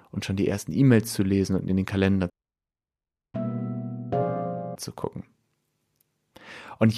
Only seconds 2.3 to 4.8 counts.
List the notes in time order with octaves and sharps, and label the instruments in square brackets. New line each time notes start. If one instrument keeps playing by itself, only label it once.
[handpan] B2 G3 A#3 B3 E5
C3 F3 G#4 C5 D5 F5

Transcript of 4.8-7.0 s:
zu gucken. Und